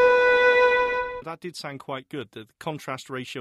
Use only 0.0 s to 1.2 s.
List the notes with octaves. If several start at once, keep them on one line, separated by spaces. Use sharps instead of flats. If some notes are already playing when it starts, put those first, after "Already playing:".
Already playing: B4